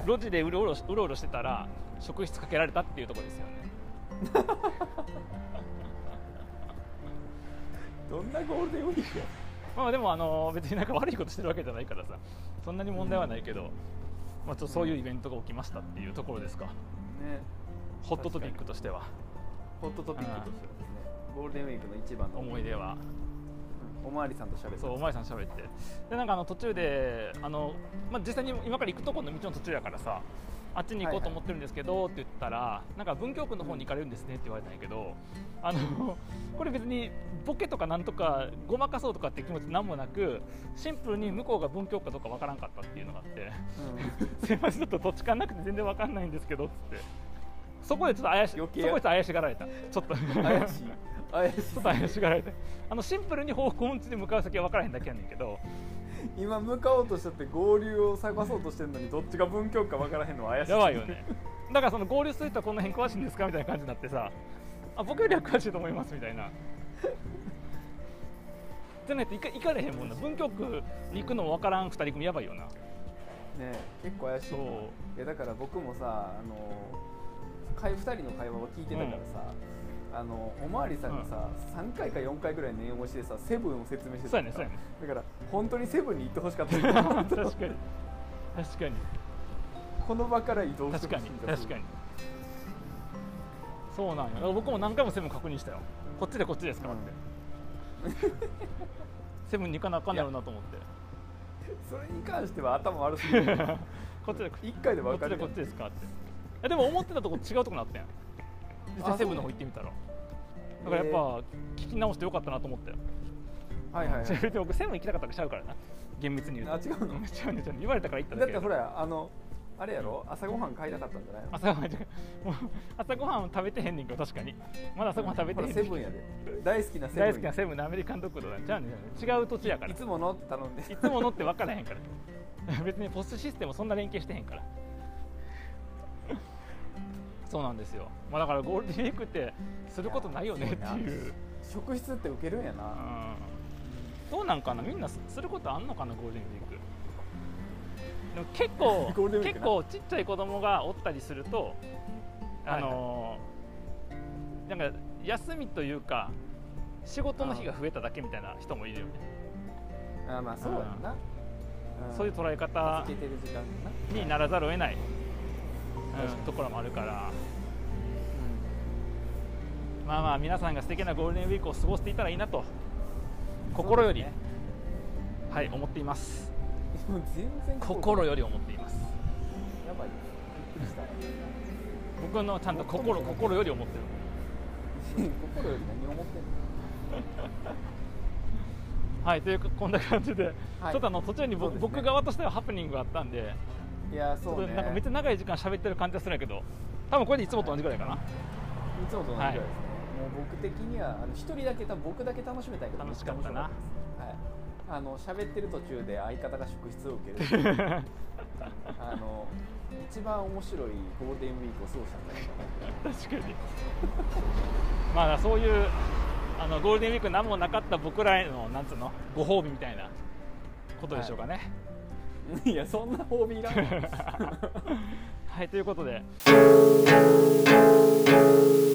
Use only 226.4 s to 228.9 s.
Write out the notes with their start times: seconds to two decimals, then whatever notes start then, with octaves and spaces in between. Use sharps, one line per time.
226.46 C#3 E3 A3 C#5
227.06 C#3 E3 A3
227.66 C#3 E3 A3 C5
228.26 C#3 E3 A3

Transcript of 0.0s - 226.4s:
路地でうろうろうろうろしてたら職質かけられたっていうところですよね。どんなゴールデンウィークや？まあでもあの別になんか悪いことしてるわけじゃないからさそんなに問題はないけど、まあ、ちょっとそういうイベントが起きましたっていうところですか、ね。ホットトピックとしては。ホットトピックとしてはですね。ゴールデンウィークの一番の思い出はおまわりさんと喋るそうお前さん喋って。でなんかあの途中であの、まあ、実際に今から行くとこの道の途中やからさあっちに行こうと思ってるんですけど、って言ったらなんか文京区の方に行かれるんですねって言われたんやけどあのこれ別にボケとかなんとかごまかそうとかって気持ちなんもなくシンプルに向こうが文京区かどうかわからんかったっていうのがあってうん。すいませんちょっと土地勘なくて全然わかんないんですけどっつって。そこでちょっと怪し怪しがられた。ちょっと。怪しい怪しいちょっと怪しがられて。あのシンプルに方向音痴で向かう先は分からへんだけやねんけど。今向かおうとしちゃって合流を探そうとしてるのにどっちが文京区か分からへんのは怪しい。やばいよね。だからその合流する人はこの辺詳しいんですかみたいな感じになってさ。あ僕よりは詳しいと思いますみたいな。じゃないと行か行かれへんもんな。文京区 に行くのも分からん2人組やばいよな。ね結構怪しいそう。いやだから僕もさあの 会2人の会話を聞いてたからさ、あのおまわりさんがさ、3回か4回ぐらい念押しでさセブンを説明してたそうやねそうやねだから本当にセブンに行ってほしかった。確かに。確かに。この場から移動して確かにほしいんだ。確かにそうなんよ。僕も何回もセブン確認したよ。こっちでこっちですからって、セブンに行かなあかんやろうなと思って。それに関しては頭悪すぎる。こっちで1回でこっち分かるやん。でこっちですかって。えでも思ってたとこ違うとこなったやんセブンの方行ってみたら。だからやっぱ聞き直してよかったなと思ったよはいはいはい。僕セブン行きたかったわけちゃうからな。厳密に言うと。あ違うの？ん違うね違うね言われたから行っただけ。だってほらあのあれやろ？朝ごはん買いたかった んじゃないの朝ごはんもう朝ごはん食べてへんねんけど確かに。まだ朝ごはん食べてへんねんセブンやで。大好きなセブン大好きなセブンのアメリカンドッグとかちゃうねん。違う土地やから。いつもの頼んで。いつものって分からへんから。別にポストシステムそんな連携してへんからそうなんですよ、まあ、だからゴールデンウィークってすることないよねっていう。職質って受けるんやな、うん。どうなんかな？みんなすすることあんのかなゴールデンウィーク。でも結構結構ちっちゃい子供がおったりするとあのーなんか休みというか仕事の日が増えただけみたいな人もいるよね。あまあそうやんな、ん。そういう捉え方にならざるを得ない、うん、ところもあるから。まあまあ皆さんが素敵なゴールデンウィークを過ごしていたらいいなと心より、そうですはい思っています。心。より思っています。やばいびっくりした。僕のちゃんと心心より思ってる。心より何を思ってんの？はいというこんな感じで、はい。ちょっとあの途中に僕,、僕側としてはハプニングがあったんでいやそうね。なんかめっちゃ長い時間喋ってる感じがするんやけど多分これでいつもと同じぐらいかな、いつもと同じぐらいですね、もう僕的には一人だけ多分僕だけ楽しめたいけど楽しかったな。はい。あの喋ってる途中で相方が職質を受けるあの一番面白いゴールデンウィークを過ごしたんじゃないかな確かに。まあそういうあのゴールデンウィーク何もなかった僕らへのなんつうのご褒美みたいなことでしょうかね、いやそんな褒美いらんわ。はい、ということで、